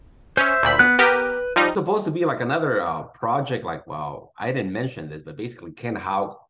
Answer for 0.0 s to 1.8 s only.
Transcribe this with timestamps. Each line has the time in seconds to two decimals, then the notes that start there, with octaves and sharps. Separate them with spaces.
0.37 C#4 C5 E5
0.63 D2 A#2 B5
0.79 B3 F#6
0.99 B3 G4 A#4 B4
1.56 F3 G3 D#4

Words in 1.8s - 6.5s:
supposed to be like another uh, project. Like, well, I didn't mention this, but basically Ken Houk,